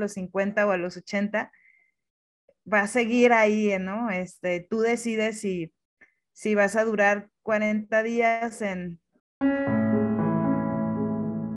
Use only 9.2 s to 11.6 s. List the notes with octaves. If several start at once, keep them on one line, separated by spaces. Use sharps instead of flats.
C#4
A2
G#3
E3
C#4
A2
G#3
E3